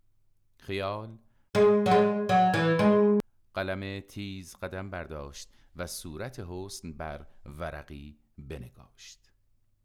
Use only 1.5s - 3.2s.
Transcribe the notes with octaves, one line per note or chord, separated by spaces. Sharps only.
G#3
F#3
G#3
F#3
E3
G#3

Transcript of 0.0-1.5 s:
خیال